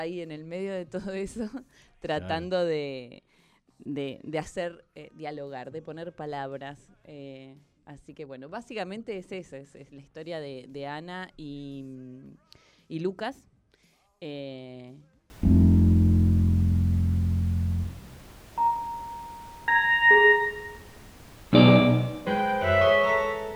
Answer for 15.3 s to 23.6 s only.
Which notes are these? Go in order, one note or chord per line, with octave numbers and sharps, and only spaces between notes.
F1 C2
A#5
A#5 G#6
G#4
B1 B3 D#4 G#4 D5
G#3 G#4 B4 C5 G5
F#2 E5 F#6
G#4 C#5 C6
A4 A#5